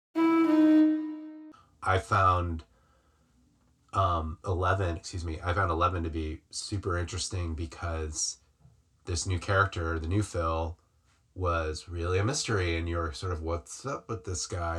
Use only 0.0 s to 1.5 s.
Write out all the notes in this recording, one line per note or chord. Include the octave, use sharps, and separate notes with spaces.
E4
D#4